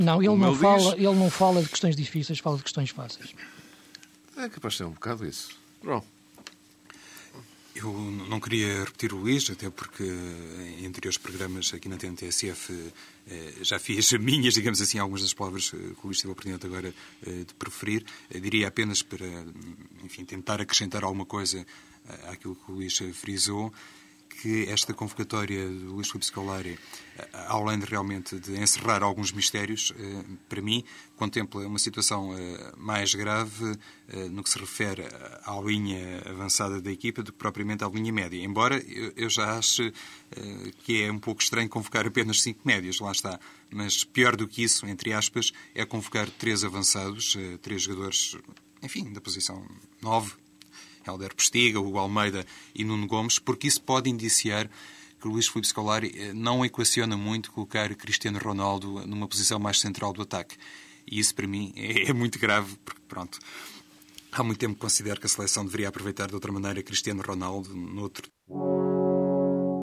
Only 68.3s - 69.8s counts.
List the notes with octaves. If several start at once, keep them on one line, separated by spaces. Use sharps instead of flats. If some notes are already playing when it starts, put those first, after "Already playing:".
F#2 C#3 F#3 C#4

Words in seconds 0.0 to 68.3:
Não, ele não, ele fala, diz... ele não fala de questões difíceis, fala de questões fáceis. É capaz de ser um bocado isso. Pronto. Eu não queria repetir o Luís, até porque em anteriores programas aqui na TNTSF eh, já fiz minhas, digamos assim, algumas das palavras que o Luís teve a oportunidade agora eh, de preferir. Eh, diria apenas para, enfim, tentar acrescentar alguma coisa àquilo que o Luís frisou que esta convocatória do Luís Filipe Scolari, eh, além de realmente de encerrar alguns mistérios, eh, para mim, contempla uma situação eh, mais grave no que se refere à linha avançada da equipa do que propriamente à linha média. Embora eu já ache que é um pouco estranho convocar apenas cinco médias, lá está. Mas pior do que isso, entre aspas, é convocar três avançados, três jogadores, enfim, da posição nove, Helder Postiga, Hugo Almeida e Nuno Gomes, porque isso pode indiciar que o Luís Filipe Scolari eh, não equaciona muito colocar Cristiano Ronaldo numa posição mais central do ataque. E isso, para mim, é, é muito grave, porque, pronto, Há muito tempo considero que a seleção deveria aproveitar de outra maneira Cristiano Ronaldo noutro